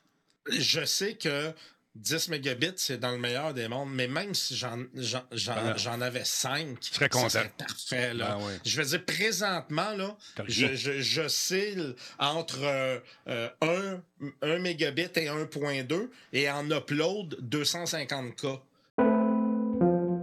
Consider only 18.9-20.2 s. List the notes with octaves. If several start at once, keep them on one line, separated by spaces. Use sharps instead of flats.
A3 C4 B4
F3